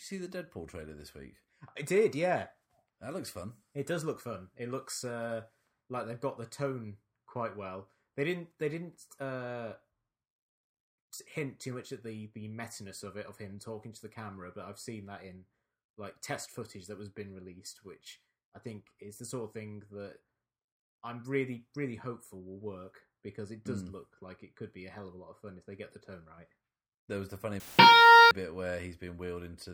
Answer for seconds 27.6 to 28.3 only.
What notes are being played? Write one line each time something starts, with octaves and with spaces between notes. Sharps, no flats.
A#4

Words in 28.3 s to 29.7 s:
bit where he's been wheeled into